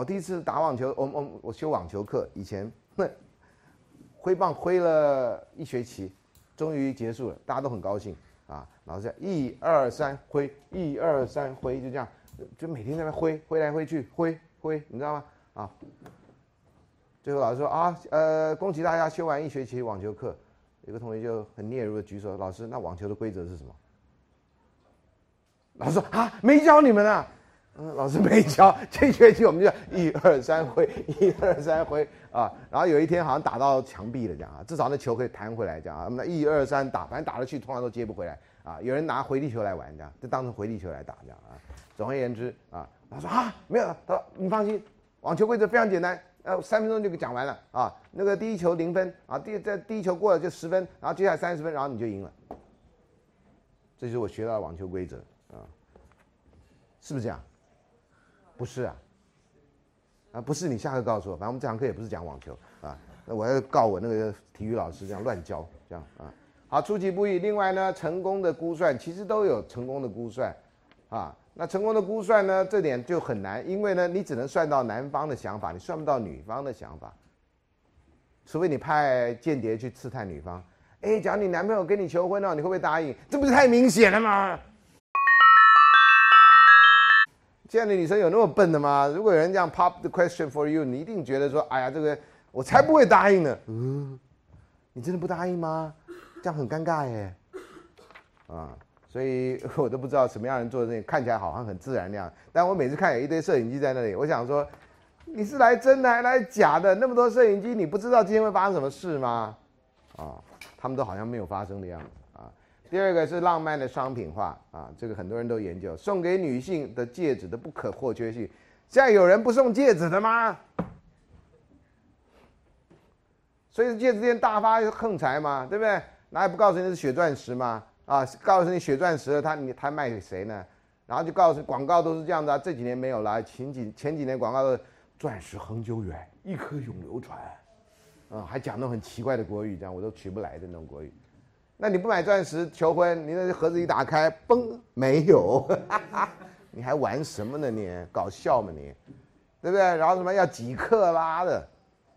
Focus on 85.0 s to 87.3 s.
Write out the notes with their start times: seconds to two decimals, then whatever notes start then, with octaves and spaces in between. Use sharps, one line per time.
85.15 C#6
85.27 A#6
85.41 E6
85.57 A6
85.76 D6
85.94 G6
86.09 E7
86.32 E6
86.52 A#6
86.67 G#6
86.84 G7
87.10 A6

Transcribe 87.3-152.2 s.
这样的女生有那么笨的吗？如果有人这样 pop the question for you，你一定觉得说，哎呀，这个 我才不会答应呢。嗯，你真的不答应吗？这样很尴尬耶。啊，所以 我都不知道什么样人做的事情，看起来好像很自然那样。但我每次看有一堆摄影机在那里，我想说，你是来真的还来假的？那么多摄影机，你不知道今天会发生什么事吗？啊，他们都好像没有发生的样子啊。第二个是浪漫的商品化啊，这个很多人都研究，送给女性的戒指的不可或缺性，现在有人不送戒指的吗？所以戒指店大发横财嘛，对不对？哪也不告诉你是血钻石嘛？啊，告诉你血钻石了，他你他卖给谁呢？然后就告诉广告都是这样的，这几年没有了，前几前几年广告的钻石恒久远，一颗永流传，啊，还讲那种很奇怪的国语，这样我都取不来的那种国语。那你不买钻石求婚，你那盒子一打开，嘣，没有，你还玩什么呢？你搞笑吗你？对不对？然后什么要几克拉的，